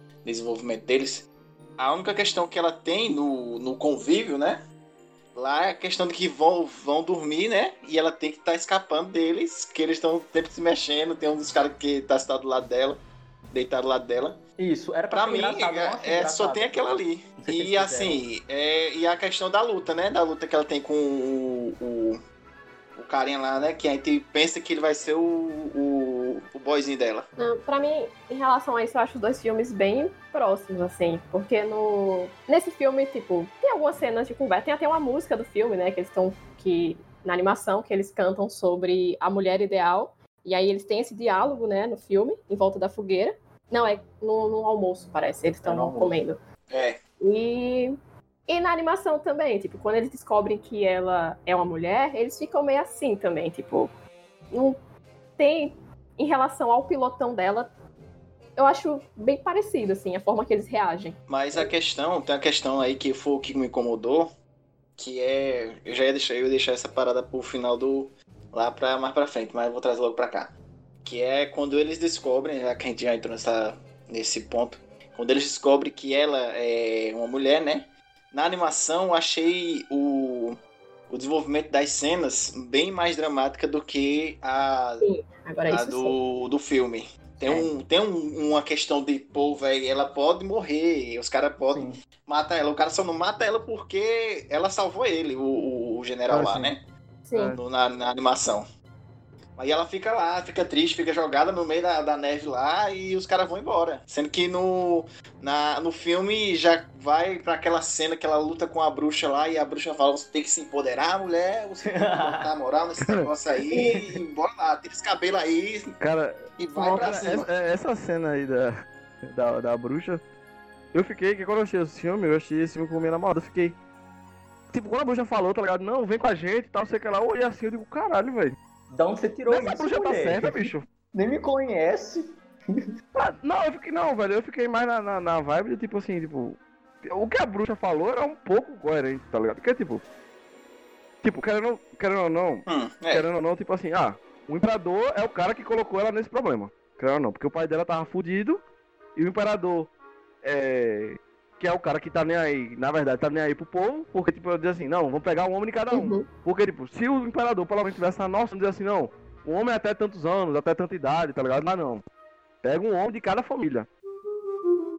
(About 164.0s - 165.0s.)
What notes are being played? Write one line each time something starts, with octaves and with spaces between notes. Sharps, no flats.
G4
G#4
G4
F4
E4